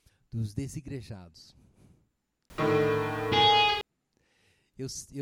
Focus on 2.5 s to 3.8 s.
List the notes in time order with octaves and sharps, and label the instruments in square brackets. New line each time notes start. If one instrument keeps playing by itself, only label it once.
[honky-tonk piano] A2 D3 D#3
[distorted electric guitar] G#4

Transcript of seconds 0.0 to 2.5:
dos desigrejados.